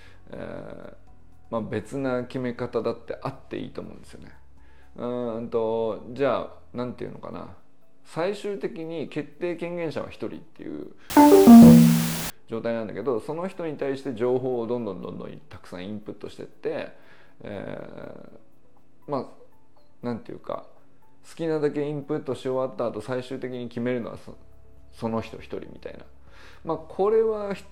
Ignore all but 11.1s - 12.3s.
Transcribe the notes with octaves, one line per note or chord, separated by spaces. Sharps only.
D4
G4
A#3
E3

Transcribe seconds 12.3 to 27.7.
状態なんだけどその人に対して情報をどんどんどんどんたくさんインプットしてって、えー、まあ何て言うか好きなだけインプットし終わった後最終的に決めるのは その人1人みたいな まあ、これは